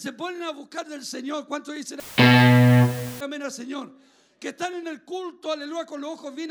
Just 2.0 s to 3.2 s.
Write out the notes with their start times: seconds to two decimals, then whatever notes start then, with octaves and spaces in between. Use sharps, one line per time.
2.19 B2